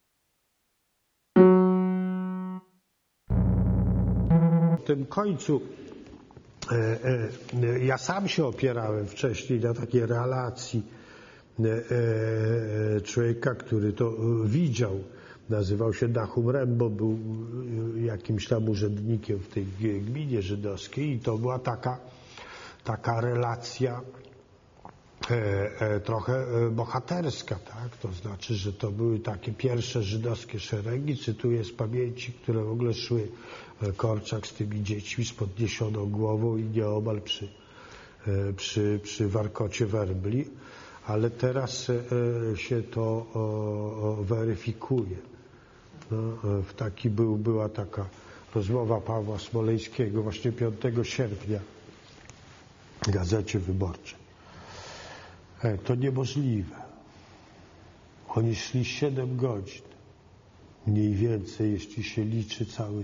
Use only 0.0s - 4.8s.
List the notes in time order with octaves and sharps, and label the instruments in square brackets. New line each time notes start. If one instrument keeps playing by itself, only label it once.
[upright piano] F#3
[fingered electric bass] A#1 F#2
E3 F3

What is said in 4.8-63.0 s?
tym końcu. E, e, ja sam się opierałem wcześniej na takiej relacji e, człowieka, który to widział. Nazywał się Dachum Rembo, był jakimś tam urzędnikiem w tej gminie żydowskiej i to była taka, taka relacja e, e, trochę e, bohaterska, tak? To znaczy, że to były takie pierwsze żydowskie szeregi, cytuję z pamięci, które w ogóle szły e, Korczak z tymi dziećmi z podniesioną głową i nieomal przy, e, przy, przy warkocie werbli, ale teraz e, się to weryfikuje. No, w taki był, była taka rozmowa Pawła Smoleńskiego właśnie 5 sierpnia w Gazecie Wyborczej. To niemożliwe. Oni szli 7 godzin. Mniej więcej, jeśli się liczy cały